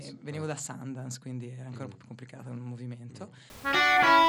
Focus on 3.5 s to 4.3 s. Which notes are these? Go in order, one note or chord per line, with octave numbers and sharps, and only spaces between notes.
C#4
D4 F#4
D4
C#4 E4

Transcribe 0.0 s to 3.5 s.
Sì, venivo Eh. da Sundance, quindi era ancora Mm. po' più complicato il movimento.